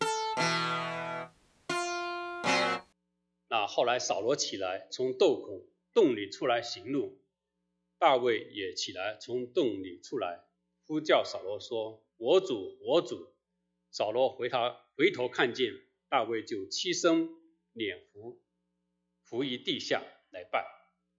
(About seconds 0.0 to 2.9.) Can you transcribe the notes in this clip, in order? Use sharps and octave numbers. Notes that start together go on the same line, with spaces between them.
A4
B2 E3
F4
A#2 F#3 C4